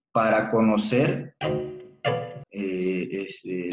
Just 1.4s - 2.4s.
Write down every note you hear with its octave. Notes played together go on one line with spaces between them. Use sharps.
D2 D#4 F#4 G5
B3 A4 C#5 D5 F5